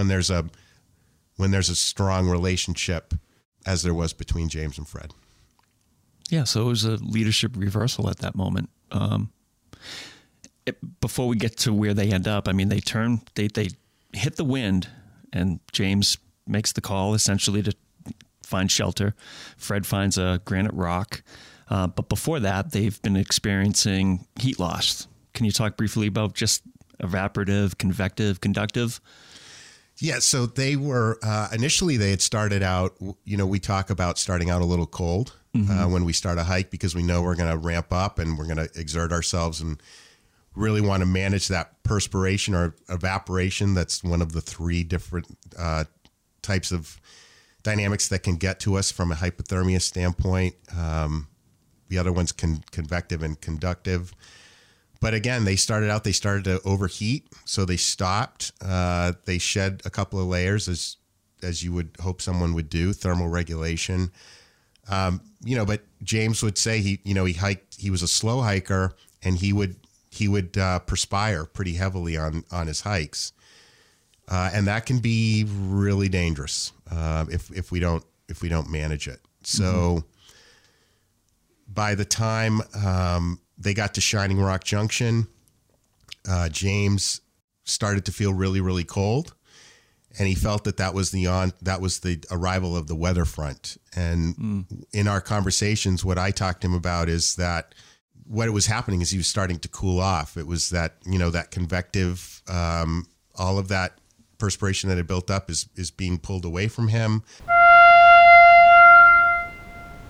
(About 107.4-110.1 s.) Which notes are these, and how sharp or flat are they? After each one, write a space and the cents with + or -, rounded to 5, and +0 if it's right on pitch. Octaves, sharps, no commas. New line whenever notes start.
F5 -20